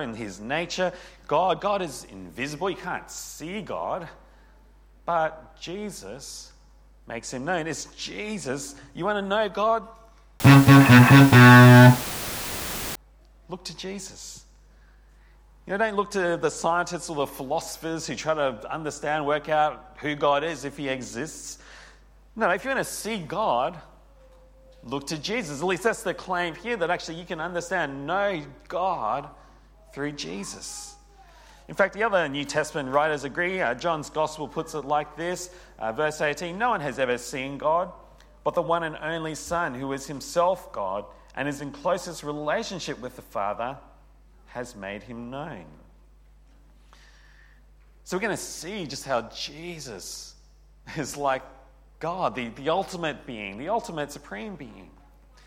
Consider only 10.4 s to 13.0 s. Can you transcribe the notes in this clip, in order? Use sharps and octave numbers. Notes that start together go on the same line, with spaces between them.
C#3
C#3
B2
C#3
B2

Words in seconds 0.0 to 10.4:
in his nature. God, God is invisible. You can't see God. But Jesus makes him known. It's Jesus. You want to know God?